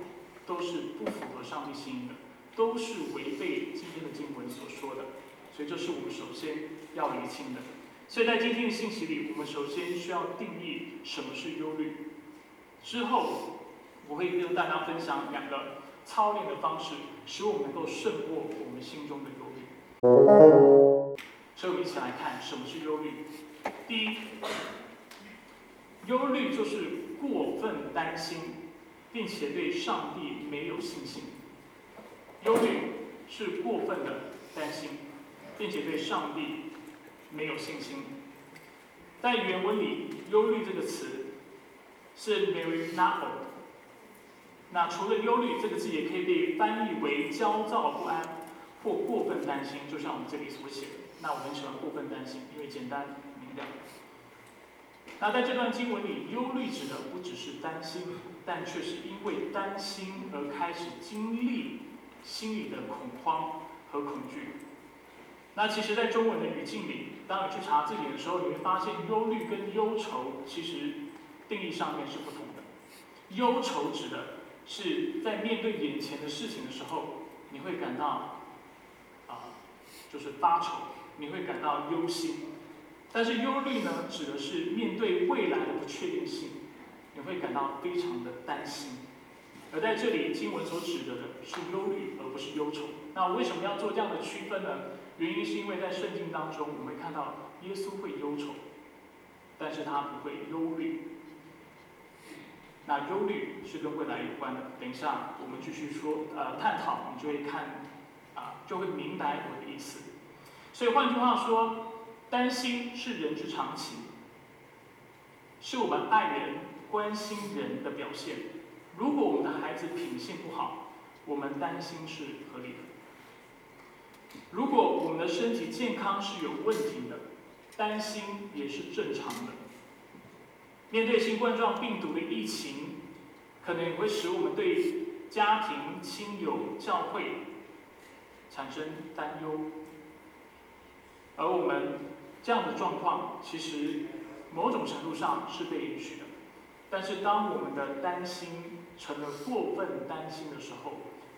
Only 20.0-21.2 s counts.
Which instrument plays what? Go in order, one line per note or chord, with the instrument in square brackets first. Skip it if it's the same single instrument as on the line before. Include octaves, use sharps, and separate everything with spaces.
[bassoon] B2
C#3
G#3
D#3
C#3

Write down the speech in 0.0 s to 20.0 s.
都是不符合上帝心意的？都是违背今天的经文所说的，这是我们首先要厘清的。所以在今天的信息里，我们首先需要定义什么是忧虑。之后我会跟大家分享两个操练的方式，使我们能够胜过我们心中的忧虑。